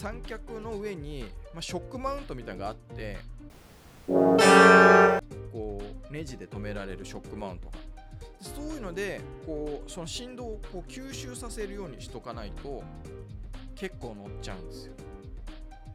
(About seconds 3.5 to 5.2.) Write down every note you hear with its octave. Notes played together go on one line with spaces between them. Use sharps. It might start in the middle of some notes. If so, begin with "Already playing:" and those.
A1 F#2 C#3
F#2 C#3 G3 A4